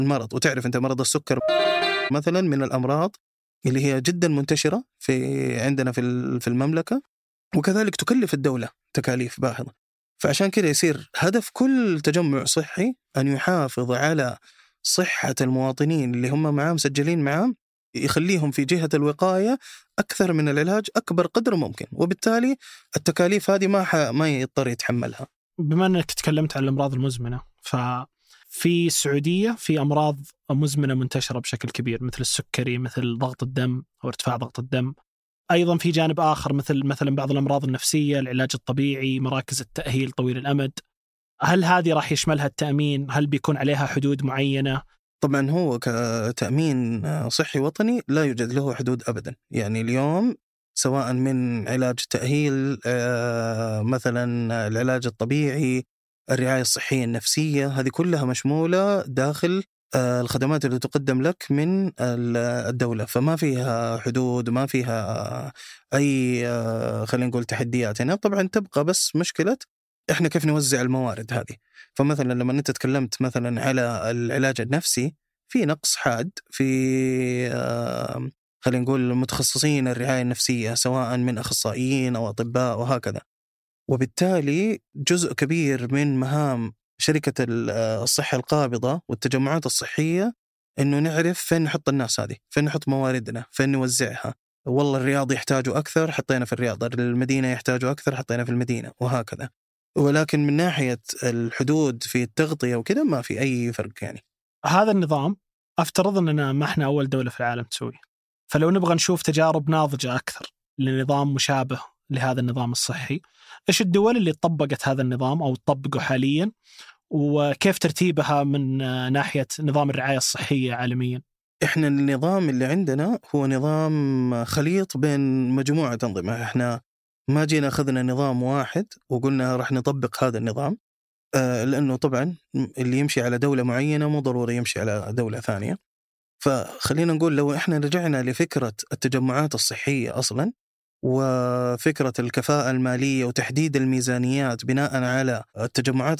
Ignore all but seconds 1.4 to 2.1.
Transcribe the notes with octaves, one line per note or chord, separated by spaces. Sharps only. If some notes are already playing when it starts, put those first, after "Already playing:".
Already playing: D#5
F4
G4
F4
G4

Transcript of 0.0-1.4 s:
المرض. وتعرف أنت مرض السكر